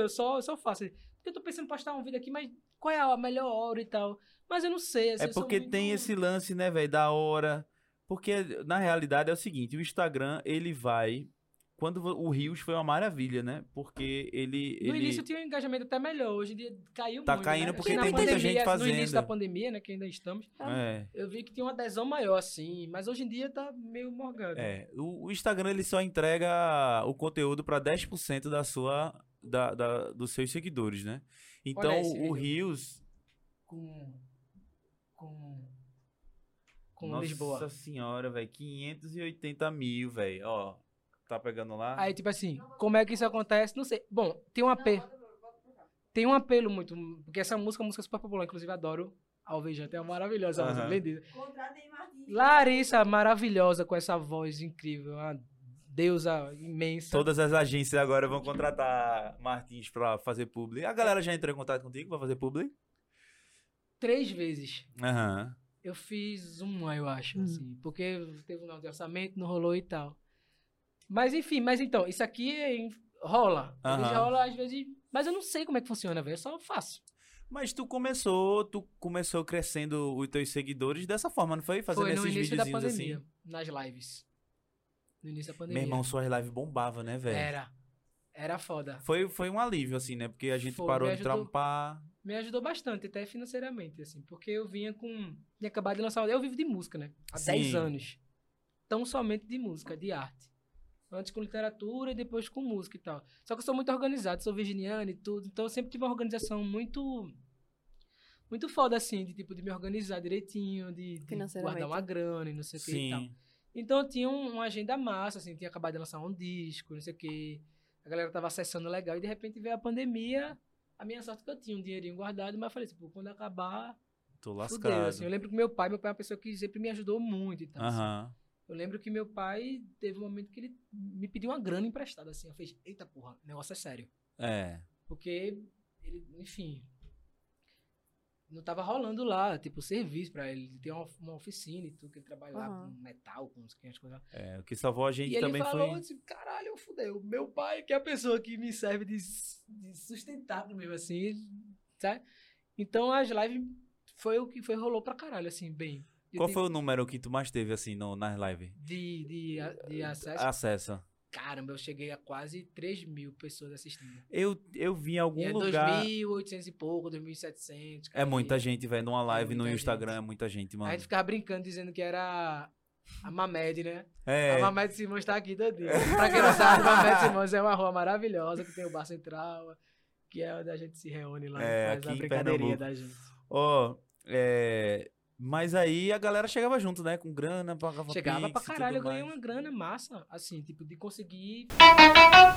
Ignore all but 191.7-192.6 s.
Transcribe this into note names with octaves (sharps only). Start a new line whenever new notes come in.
E4
D#4
E4
F#4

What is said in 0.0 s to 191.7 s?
Eu só, eu só faço. Porque eu tô pensando em postar um vídeo aqui, mas qual é a melhor hora e tal? Mas eu não sei. assim, É porque muito- tem esse lance, né, velho, da hora. Porque na realidade é o seguinte, o Instagram, ele vai quando o Rios foi uma maravilha, né? Porque ele No ele início tinha um engajamento até melhor. Hoje em dia caiu Tá muito. caindo né? porque tem muita pandemia, gente No início fazendo. da pandemia, né, que ainda estamos, é, eu vi que tinha uma adesão maior, assim. Mas hoje em dia tá meio morgado. é, o, o Instagram ele só entrega o conteúdo para 10% da sua da, da- dos seus seguidores, né? Então o. Rios Com. Com. Com Nossa Lisboa. senhora, velho, 580 mil, velho. Ó, tá pegando lá? Aí, tipo assim, como é que isso acontece? Não sei. Bom, tem um apelo. Tem um apelo muito. Porque essa música é uma música super popular, inclusive adoro. Alvejante é maravilhosa, essa música, Martins. Larissa, maravilhosa, com essa voz incrível, uma deusa imensa. Todas as agências agora vão contratar Martins pra fazer publi. A galera já entrou em contato contigo pra fazer publi? Três vezes. Aham. Eu fiz uma, eu acho, Hum. assim. Porque teve um não de orçamento, não rolou e tal. Mas enfim, mas então, isso aqui é- rola. Aham. rola, às vezes. Mas eu não sei como é que funciona, velho. Eu só faço. Mas tu começou, tu começou crescendo os teus seguidores dessa forma, não foi? Fazendo Foi no esses videozinhos pandemia, assim. nas lives. No início da Meu pandemia. irmão, suas lives bombava, né, velho? Era. Era foda. Foi, foi um alívio, assim, né? Porque a gente Foi, parou me de ajudou. trampar. Me ajudou bastante, até financeiramente, assim. Porque eu vinha com. Tinha acabado de lançar. Eu vivo de música, né? Há Sim. 10 anos. Tão somente de música, de arte. Antes com literatura e depois com música e tal. Só que eu sou muito organizado, sou virginiano e tudo. Então eu sempre tive uma organização muito. Muito foda, assim, de tipo, de me organizar direitinho, de, de guardar uma grana e não sei o que e tal. Então eu tinha um- uma agenda massa, assim, tinha acabado de lançar um disco, não sei o quê. A galera tava acessando legal e de repente veio a pandemia. A minha sorte é que eu tinha um dinheirinho guardado, mas eu falei assim, pô, quando acabar, Tô fudeu. lascado. Assim, eu lembro que meu pai, meu pai é uma pessoa que sempre me ajudou muito e tal. assim. Eu lembro que meu pai teve um momento que ele me pediu uma grana emprestada, assim. Eu fiz, eita porra, o negócio é sério. É. Porque ele, enfim, não tava rolando lá, tipo, serviço pra ele. Ele tem uma, uma oficina e tudo, que ele trabalha lá Aham. com metal, com as coisas. É, o que salvou a gente E ele também falou foi. assim, caralho, fudeu. Meu pai, que é a pessoa que me serve de, de sustentável mesmo, assim, sabe? Então as lives foi o que foi, rolou pra caralho, assim, bem. Qual tenho- foi o número que tu mais teve, assim, no, nas lives? De, de, a- de acesso. Acesso. Caramba, eu cheguei a quase 3 mil pessoas assistindo. Eu, eu vi em algum E é lugar. 2.800 e pouco, 2.700. É muita gente, velho. Numa live no muita Instagram gente. é muita gente, A mano. gente ficava brincando, dizendo que era a Mamed, né? É. A Mamed Simões tá aqui todinha. pra quem não sabe, a Mamed Simões é uma rua maravilhosa, que tem o Bar Central, que é onde a gente se reúne lá É, faz aqui a brincadeirinha da gente. Ó, é. Mas aí a galera chegava junto, né? Com grana, pagava Chegava pra caralho, eu ganhei uma grana massa, assim, tipo, de conseguir